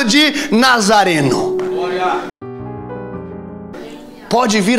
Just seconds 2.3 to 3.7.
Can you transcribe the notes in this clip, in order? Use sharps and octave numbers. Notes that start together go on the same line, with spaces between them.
B2 G4
B1
G#4
B1
B4
G3
F2 G4
G#3
G#3